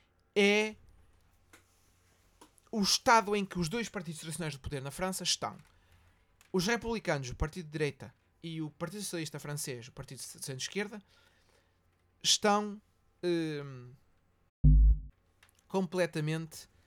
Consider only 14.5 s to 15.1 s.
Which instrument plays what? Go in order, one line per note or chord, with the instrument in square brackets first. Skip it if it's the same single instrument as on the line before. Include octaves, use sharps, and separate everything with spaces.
[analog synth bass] G#1